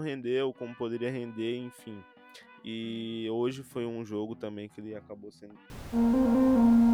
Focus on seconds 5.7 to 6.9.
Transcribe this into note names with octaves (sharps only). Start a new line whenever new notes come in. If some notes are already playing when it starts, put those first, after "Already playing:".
A#3
C4
A#3
C4
A#3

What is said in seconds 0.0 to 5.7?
rendeu como poderia render, enfim. E hoje foi um jogo também que ele acabou sendo,